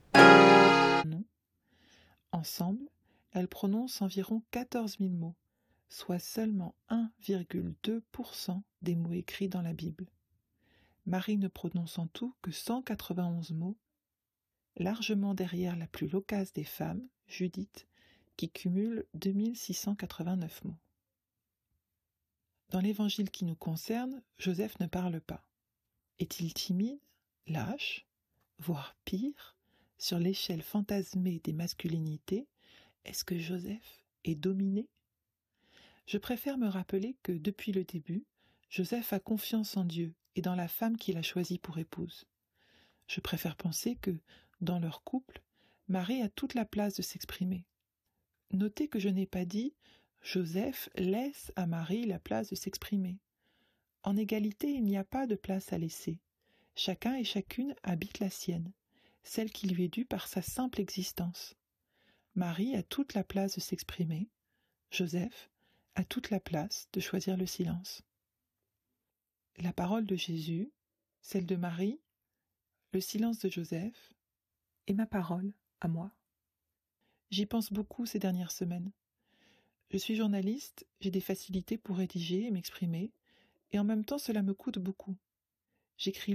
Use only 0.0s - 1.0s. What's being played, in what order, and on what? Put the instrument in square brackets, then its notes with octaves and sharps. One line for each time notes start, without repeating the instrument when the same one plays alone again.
[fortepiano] C#3 F3 [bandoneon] G3 [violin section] G#4 [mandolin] A#4 G#5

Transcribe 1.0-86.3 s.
nom. Ensemble, elles prononcent environ 14 000 mots, soit seulement 1,2% des mots écrits dans la Bible. Marie ne prononce en tout que 191 mots, largement derrière la plus loquace des femmes, Judith, qui cumule 2689 mots. Dans l'évangile qui nous concerne, Joseph ne parle pas. Est-il timide, lâche, voire pire, sur l'échelle fantasmée des masculinités, est-ce que Joseph est dominé? Je préfère me rappeler que depuis le début, Joseph a confiance en Dieu et dans la femme qu'il a choisie pour épouse. Je préfère penser que, dans leur couple, Marie a toute la place de s'exprimer. Notez que je n'ai pas dit Joseph laisse à Marie la place de s'exprimer. En égalité, il n'y a pas de place à laisser. Chacun et chacune habite la sienne, celle qui lui est due par sa simple existence. Marie a toute la place de s'exprimer, Joseph a toute la place de choisir le silence. La parole de Jésus, celle de Marie, le silence de Joseph, et ma parole à moi. J'y pense beaucoup ces dernières semaines. Je suis journaliste, j'ai des facilités pour rédiger et m'exprimer, et en même temps cela me coûte beaucoup. J'écris